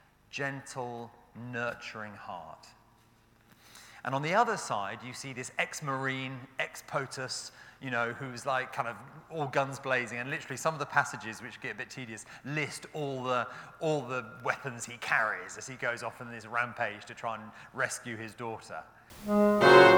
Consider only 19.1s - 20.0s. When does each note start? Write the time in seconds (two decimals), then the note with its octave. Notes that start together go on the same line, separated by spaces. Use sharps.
19.22 G#3
19.60 A#2 C#3 F#3 F#4 C5 C#5